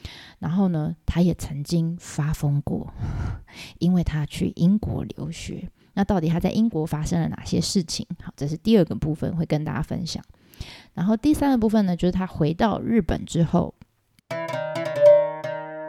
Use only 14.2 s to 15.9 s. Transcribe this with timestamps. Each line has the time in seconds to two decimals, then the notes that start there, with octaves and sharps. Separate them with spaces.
14.31 E3
14.48 E3
14.53 D#3
14.75 E3
14.85 D#3
14.96 D3
15.06 D#3
15.44 D#3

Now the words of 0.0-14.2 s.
然后呢他也曾经发疯过，因为他去英国留学，那到底他在英国发生了哪些事情？好，这是第二个部分会跟大家分享。然后第三个部分呢，就是他回到日本之后，